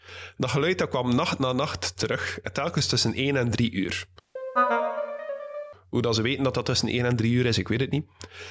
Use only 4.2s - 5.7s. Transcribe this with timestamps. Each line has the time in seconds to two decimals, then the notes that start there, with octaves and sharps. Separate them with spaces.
4.35 C5
4.56 B3 C#5
4.66 D5
4.70 A#3
4.77 D#5
4.87 C#5
4.98 D5
5.08 D5
5.19 D#5
5.29 C#5
5.40 D5
5.54 D5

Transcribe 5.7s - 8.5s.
Hoe dat ze weten dat dat tussen 1 en 3 uur is, ik weet het niet.